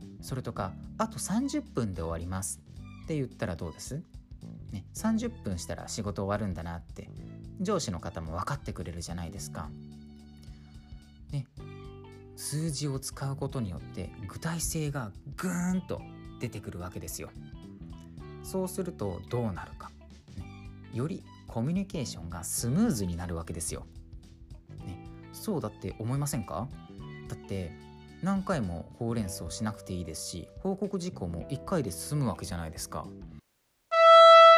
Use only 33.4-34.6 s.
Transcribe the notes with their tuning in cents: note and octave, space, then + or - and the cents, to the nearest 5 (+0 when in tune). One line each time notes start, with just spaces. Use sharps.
E5 +5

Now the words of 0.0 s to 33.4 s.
それとか「あと30分で終わります」って言ったらどうです、ね、30分したら仕事終わるんだなって 上司の方も分かってくれるじゃないですか。ね、数字を使うことによって具体性がぐーんと出てくるわけですよ。そうするとどうなるか、ね、よりコミュニケーションがスムーズになるわけですよ。ね、そうだって思いませんか？だって 何回もほうれん草しなくていいですし報告事項も1回で済むわけじゃないですか。